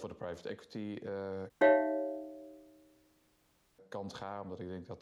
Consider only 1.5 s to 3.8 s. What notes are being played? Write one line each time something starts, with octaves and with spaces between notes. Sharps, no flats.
D#4 G4 C#5 E5 F5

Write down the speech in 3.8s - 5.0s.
kant ga. Omdat ik denk dat